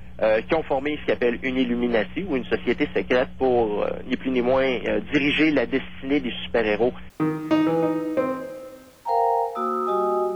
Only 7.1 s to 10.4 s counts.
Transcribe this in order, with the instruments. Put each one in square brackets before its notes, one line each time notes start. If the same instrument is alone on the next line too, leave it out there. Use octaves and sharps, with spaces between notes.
[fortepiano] D#3
D#4
E3
D#4
C4
[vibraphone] A#4 C5 F5 G5 G#5 A#5
A#3 F#4 D#6 E6
G3 F#4 G4 D#5 G#5 D#6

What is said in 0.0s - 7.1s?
euh, qui ont formé ce qu'ils appellent une Illuminati ou une société secrète pour euh, ni plus ni moins euh, diriger la destinée des super-héros.